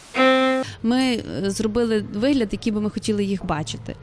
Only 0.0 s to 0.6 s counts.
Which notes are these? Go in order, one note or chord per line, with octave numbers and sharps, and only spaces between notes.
C4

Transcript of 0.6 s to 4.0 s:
Ми е, зробили вигляд, який би ми хотіли їх бачити.